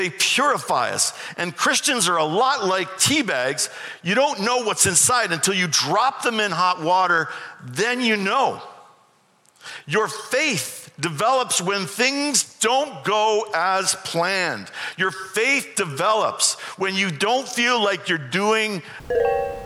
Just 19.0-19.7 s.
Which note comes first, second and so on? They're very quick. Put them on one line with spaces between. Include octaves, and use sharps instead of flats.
B4 A#4 C#5 G5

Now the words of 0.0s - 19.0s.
They purify us. And Christians are a lot like tea bags. You don't know what's inside until you drop them in hot water, then you know. Your faith develops when things don't go as planned. Your faith develops when you don't feel like you're doing,